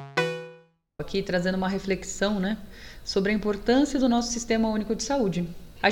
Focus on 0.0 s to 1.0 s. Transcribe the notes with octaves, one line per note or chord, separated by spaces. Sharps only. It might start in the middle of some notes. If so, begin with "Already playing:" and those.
Already playing: C#3
E3 F#4 B4